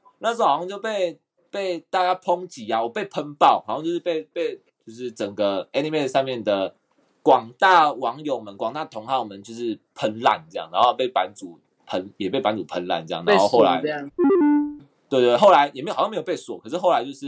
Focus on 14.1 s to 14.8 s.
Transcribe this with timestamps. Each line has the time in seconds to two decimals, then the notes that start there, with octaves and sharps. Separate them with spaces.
14.18 F4
14.24 C#4
14.30 G4
14.35 F4
14.41 D4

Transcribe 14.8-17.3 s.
对对，后来也没有好像没有被锁，可是后来就是。